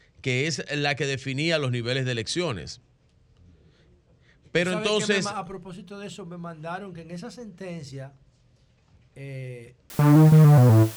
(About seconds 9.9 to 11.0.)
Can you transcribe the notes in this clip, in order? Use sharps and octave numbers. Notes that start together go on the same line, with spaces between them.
D3
D#3
D#3
D3
B2
A2